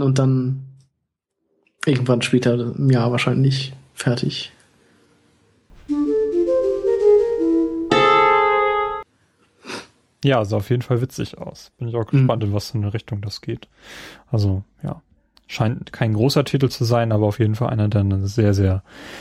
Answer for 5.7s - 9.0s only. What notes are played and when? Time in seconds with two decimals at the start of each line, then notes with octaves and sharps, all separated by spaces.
5.89 D4
6.07 A4
6.32 F4
6.47 C5
6.62 G4
6.86 A#4
7.00 G#4
7.19 A#4
7.39 E4
7.91 G#4 A4 C5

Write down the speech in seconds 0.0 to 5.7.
und dann irgendwann später im Jahr wahrscheinlich fertig.